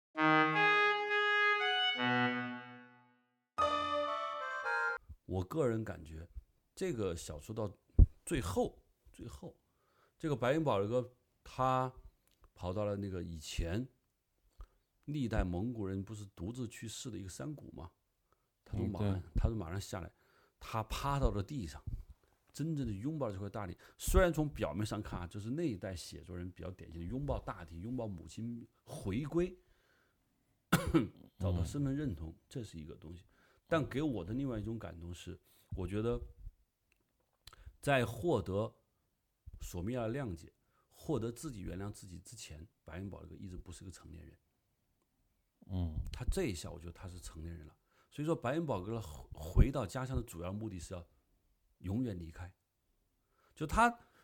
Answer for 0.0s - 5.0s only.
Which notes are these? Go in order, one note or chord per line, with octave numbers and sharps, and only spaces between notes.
D#3
G#4
G#4
F#5
B2
D4 D5 D#6
E5 C#6
C5
A#4 C5 G#5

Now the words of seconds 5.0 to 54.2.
我个人感觉这个小说到最后，最后。这个白云宝哥，他跑到了那个以前历代蒙古人不是独自去世的一个山谷吗？他从马上，他从马上下来，他趴到了地上，真正的拥抱了这块大地。虽然从表面上看啊，就是那一代写作人比较典型的拥抱大地、拥抱母亲回归，找到身份认同，这是一个东西。但给我的另外一种感动是，我觉得在获得。索米亚的谅解，获得自己原谅自己之前，白云宝这个一直不是个成年人。嗯，他这一下，我觉得他是成年人了。所以说，白云宝哥回到家乡的主要目的是要永远离开。就他，